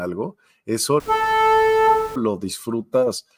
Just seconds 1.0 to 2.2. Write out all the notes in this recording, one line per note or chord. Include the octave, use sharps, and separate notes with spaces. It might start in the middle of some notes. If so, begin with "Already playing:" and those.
A4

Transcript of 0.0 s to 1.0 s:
algo, eso